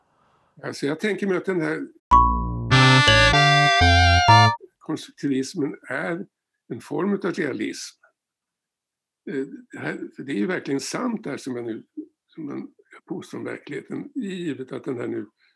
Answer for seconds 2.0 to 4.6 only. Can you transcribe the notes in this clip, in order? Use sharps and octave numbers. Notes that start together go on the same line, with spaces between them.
A#1 B5 C#6
C3 D4
A1 C#5 F#7
D3 G4 F5
F2 G5
A2 D5 A#5